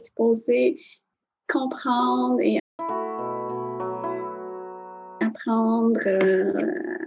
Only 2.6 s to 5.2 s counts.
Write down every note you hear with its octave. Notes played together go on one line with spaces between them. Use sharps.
E4
A3 F#4
B2
B2
F#3
E4